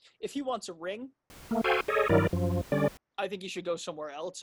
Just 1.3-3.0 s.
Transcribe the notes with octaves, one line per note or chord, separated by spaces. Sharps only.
A3 A#3
F#4 A4 C5 F5 G5 G#5
G#4 A4 C#5 D#5
G2 D#3 F#3 E4 A#4 D5
F#2 F3
D3 G3 C#4 D5